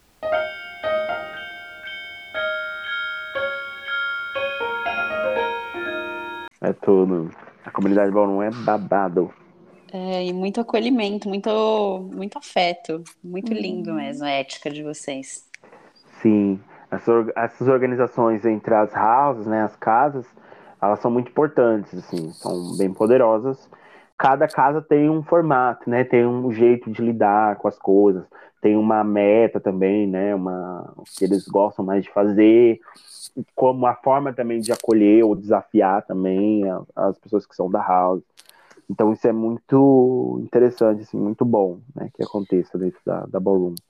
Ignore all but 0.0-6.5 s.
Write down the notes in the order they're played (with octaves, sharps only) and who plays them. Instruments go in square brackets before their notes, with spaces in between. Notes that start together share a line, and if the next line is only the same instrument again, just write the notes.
[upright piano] D#5
[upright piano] F5 [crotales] G6 C#7 G7
[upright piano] D#5 [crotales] G6 C#7 G7
[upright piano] F5
[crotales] G6 C#7 G7
G6 C#7 G7
[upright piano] D#5 [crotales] F6 G#6 C#7 G7
[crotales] F6 G#6 C#7 G7
[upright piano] C#5 [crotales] F6 G#6 C#7 G7
[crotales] F6 G#6 C#7 G7
[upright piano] C#5 [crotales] G#6 D#7 G7
[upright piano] A#4
[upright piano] F5 [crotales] G#6 D#7 G7
[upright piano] F5
D#5
C5
[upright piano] A#4 [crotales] G#6 D#7 G7
[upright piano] F4
[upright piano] D#4 [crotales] G#6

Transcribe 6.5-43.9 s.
É tudo. A comunidade ballroom é babado. É, e muito acolhimento, muito, muito afeto. Muito lindo uhum. mesmo a ética de vocês. Sim, essas, essas organizações entre as houses, né, as casas, elas são muito importantes, assim, são bem poderosas. Cada casa tem um formato, né, tem um jeito de lidar com as coisas, tem uma meta também, né, uma que eles gostam mais de fazer, como uma forma também de acolher ou desafiar também as pessoas que são da house. Então isso é muito interessante, assim, muito bom, né, que aconteça dentro da, da ballroom.